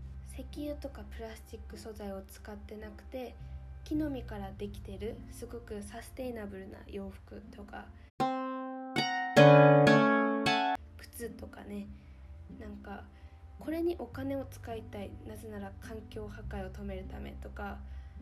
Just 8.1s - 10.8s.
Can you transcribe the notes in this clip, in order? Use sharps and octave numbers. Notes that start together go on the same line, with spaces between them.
C4
F#5 A#5
D3 C#4 B4 D#5
A3 C#4 C#5
E5 F#5 G#5 A5